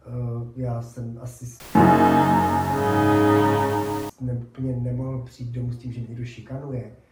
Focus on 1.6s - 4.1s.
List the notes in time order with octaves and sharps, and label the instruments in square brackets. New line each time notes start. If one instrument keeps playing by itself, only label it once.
[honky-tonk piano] F#1 F#2 [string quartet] A#3 D#4
[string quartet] G#2 C#3 D#4